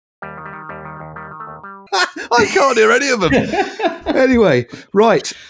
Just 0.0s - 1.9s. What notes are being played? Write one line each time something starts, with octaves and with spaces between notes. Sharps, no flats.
D#2 G3
D#3
G3
D#3
D#2 G3
D#3
D#2
D#3 G3
D#3
A3
D#2
G3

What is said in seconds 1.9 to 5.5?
I can't hear any of them. anyway, right.